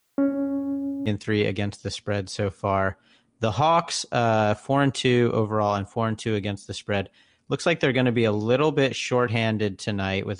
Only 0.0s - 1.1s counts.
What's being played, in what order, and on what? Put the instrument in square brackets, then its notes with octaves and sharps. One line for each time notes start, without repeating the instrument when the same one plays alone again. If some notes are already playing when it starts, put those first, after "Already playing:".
[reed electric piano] C#4